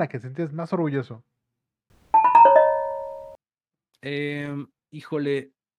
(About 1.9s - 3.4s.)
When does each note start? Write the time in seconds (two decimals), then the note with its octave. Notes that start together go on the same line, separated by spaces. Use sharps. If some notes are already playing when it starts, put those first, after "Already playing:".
2.14 A5
2.24 B5
2.35 A#5
2.45 C#5
2.56 D#5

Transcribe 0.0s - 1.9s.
la que te sientes más orgulloso?